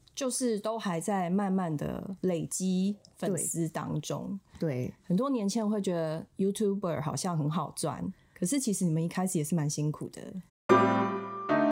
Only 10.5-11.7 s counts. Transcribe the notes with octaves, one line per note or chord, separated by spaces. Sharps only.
A2 G3 C4 F4 D6
D3 A3 D#4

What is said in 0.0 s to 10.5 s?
就是都还在慢慢的累积粉丝当中。对，对很多年轻人会觉得 YouTuber 好像很好赚，可是其实你们一开始也是蛮辛苦的。